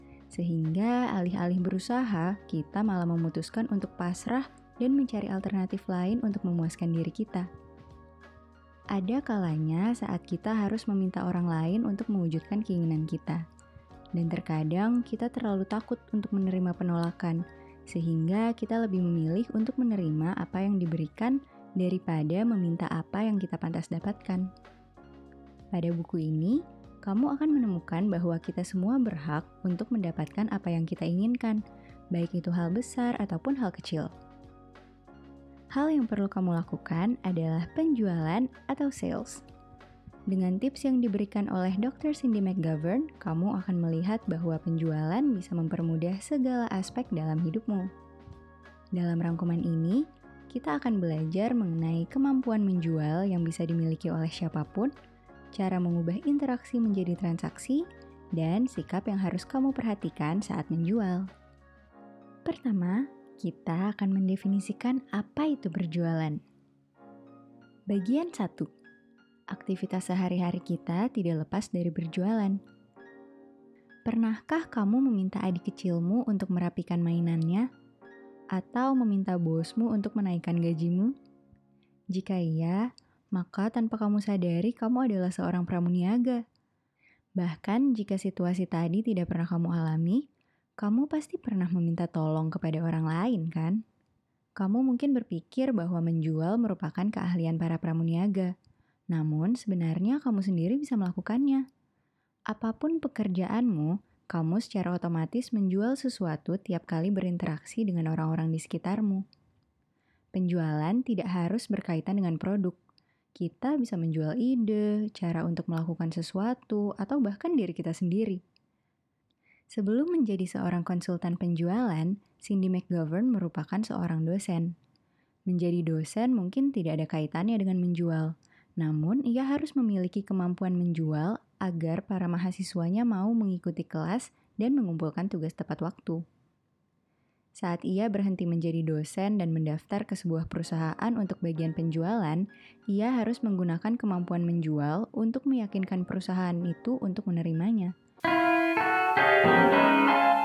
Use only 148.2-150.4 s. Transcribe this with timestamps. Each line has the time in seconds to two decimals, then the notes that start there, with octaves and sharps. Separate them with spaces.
148.25 E4 F4
148.77 F#4 A4
149.17 G4 G#4 C#5 D#5 F5
149.44 F3 A#3 B3 C#4 G4
149.72 G#3 C#4 D#4 B4 E5
150.07 F5 G#5 A5 C6 F6